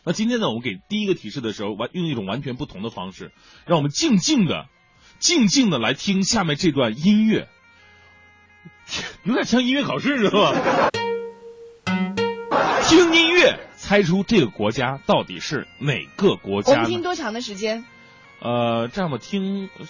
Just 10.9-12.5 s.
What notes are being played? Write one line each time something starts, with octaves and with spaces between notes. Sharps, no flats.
A#4
F#3
A#4